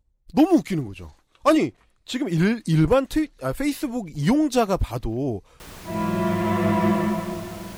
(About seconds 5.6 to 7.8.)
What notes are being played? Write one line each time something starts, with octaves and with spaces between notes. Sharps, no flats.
G#2 E3 F#3 E4 F4